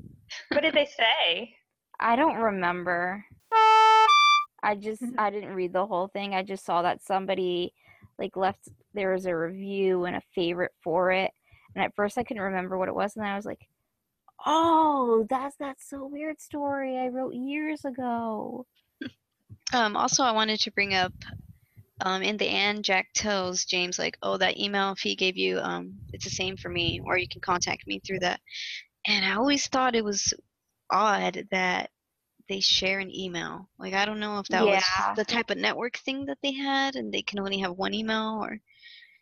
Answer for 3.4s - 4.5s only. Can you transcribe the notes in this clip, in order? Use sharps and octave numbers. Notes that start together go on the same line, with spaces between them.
A4
D6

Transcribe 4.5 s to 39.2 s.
I just Mhm. I didn't read the whole thing. I just saw that somebody like left there was a review and a favorite for it. And at first I couldn't remember what it was and then I was like, "Oh, that's that so weird story I wrote years ago." Um, also, I wanted to bring up um, in the end, Jack tells James like, "Oh, that email Fi gave you, um, it's the same for me, or you can contact me through that." And I always thought it was odd that they share an email. Like, I don't know if that Yeah. was the type of network thing that they had, and they can only have one email, or,